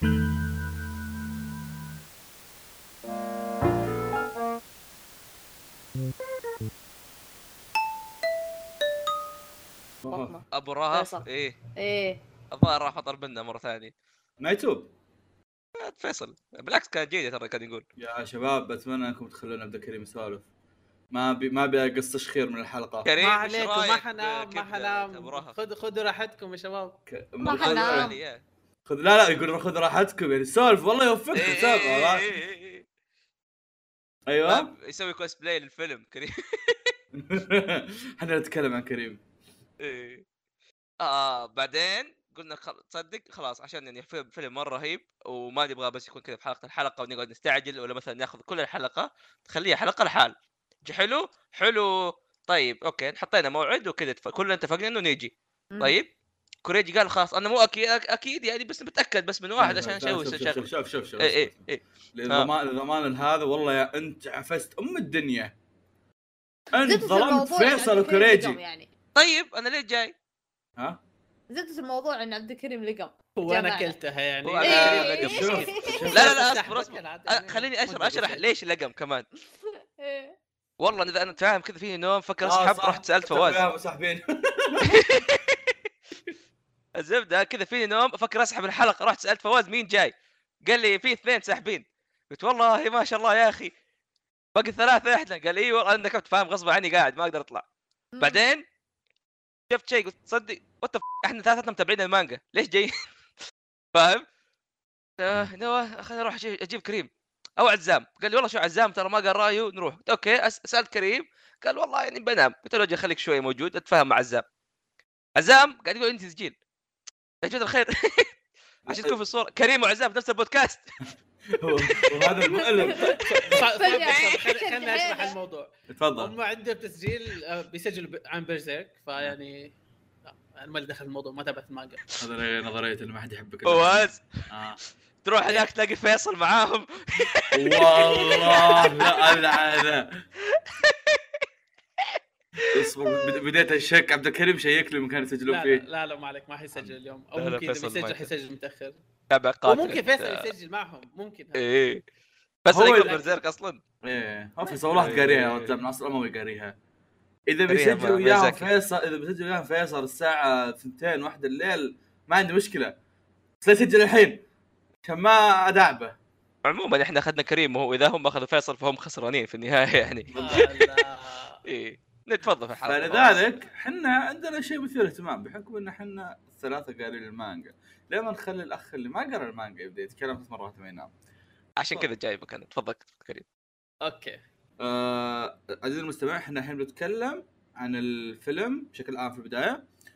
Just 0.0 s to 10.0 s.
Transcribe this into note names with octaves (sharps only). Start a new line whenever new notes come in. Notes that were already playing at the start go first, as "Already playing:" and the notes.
E2 D#3 A3 B5 F#6 G6
A#2 G#3 A#3
A#1 F4
B3 A4
G#5 F6
A#3
C3
C5
A#4
A2
A5
E5
D5
D#6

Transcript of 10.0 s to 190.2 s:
بطنه. أبو رهف. إيه. إيه. الظاهر راح فطر منا مرة ثانية. نايتوب آه، فيصل. بالعكس كان جيد ترى كان يقول. يا شباب أتمنى أنكم تخلونا عبد الكريم يسولف. ما بي ما ابي اقص خير من الحلقة كريم ما عليكم ما حنام ما حنام؟ خذ خذوا راحتكم يا شباب ك... ما حنام. خذ لا لا يقول خذ راحتكم يعني سولف والله يوفقكم إيه، سولف إيه، والله. إيه،. أيوه يسوي كوس بلاي للفيلم كريم إحنا نتكلم عن كريم إيه. آه بعدين قلنا خل... تصدق خلاص عشان يعني فيلم, فيلم مرة رهيب وما نبغى بس يكون كذا في حلقة الحلقة ونقعد نستعجل ولا مثلا ناخذ كل الحلقة تخليها حلقة لحال حلو حلو طيب okay حطينا موعد وكذا كلنا اتفقنا إنه نيجي. طيب كوريجي قال خلاص أنا مو أكيد أكيد يعني بس بتاكد بس من واحد عشان شوف- نسوي شوف- شغل شوف شوف شوف اي اي اي لضمان لضمان هذا والله يا أنت عفست أم الدنيا أنت ظلمت فيصل وكريجي يعني طيب أنا ليه جاي؟ ها زبدة الموضوع ان عبد الكريم لقم وأنا. كلتها يعني إيه. لقم شوف. شوف لا لا لا أصبر أصبر خليني أشرح أشرح. ليش لقم كمان إيه. والله إذا أنا فاهم كذا فيني نوم فكر آه، أسحب. رحت سألت فواز. ساحبين الزبدة كذا فيني نوم أفكر أسحب الحلقة رحت سألت فواز مين جاي؟ قال لي في اثنين ساحبين. قلت والله ما شاء الله يا أخي. باقي ثلاثة إحنا. قال إيوه أنا كنت فاهم غصب عني قاعد ما أقدر أطلع. بعدين شفت شيء قلت تصدق what إحنا ثلاثتنا متابعين المانجا. ليش جاي فاهم؟ آه نوى خليني أروح أجيب كريم. أو عزام. قال لي والله شو عزام ترى ما قال رأيه نروح. قلت okay أس- سالت كريم. قال والله يعني بنام. قلت له أجي خليك شوية موجود أتفاهم مع عزام. عزام قاعد يقول أنت تسجيل يا جماعة الخير. عشان تكون في الصورة. كريم وعزام في نفس البودكاست. وهذا المؤلم ص- ص- فجأة. ص- خل- خلنا اشرح الموضوع. تفضل. هم عندهم تسجيل آه، بيسجلوا ب- عن بيرزيرك فيعني لا، أنا ما لي دخل الموضوع ما تابعت المانجا. هذا نظرية انه ما حد يحبك. فواز. آه. تروح هناك تلاقي فيصل معاهم. والله. لا العنه اصبر بد- بديت الشك. عبد الكريم شيك له مكان يسجلون فيه. لا لا ما عليك ما حيسجل اليوم. أو ممكن اذا فيصل بيسجل يسجل. حيسجل متأخر. تابع قاتل وممكن فيصل. يسجل معهم. ممكن إيه. بس هو هو اللي- برزيرك أصلا. إيه. هو فيصل والله قاريها يا رجال. من ما هو قاريها إذا قاريها بيسجل ما- وياهم. فيصل إذا بيسجل وياهم فيصل الساعة 2 1 الليل ما عندي مشكلة. بس لا يسجل الحين. عشان ما أدعبه. عموما إحنا أخذنا كريم وهو إذا هم أخذوا فيصل فهم خسرانين في النهاية يعني. إيه. نتفضل في الحلقة. فلذلك إحنا عندنا شيء مثير اهتمام بحكم إن إحنا الثلاثة قارين المانجا. ليه ما نخلي الأخ اللي ما قرأ المانجا يبدأ يتكلم ثلاث مرات ما ينام عشان كذا جايبك أنا تفضل كريم. أوكي. آه عزيزي المستمع إحنا الحين بنتكلم عن الفيلم بشكل عام في البداية.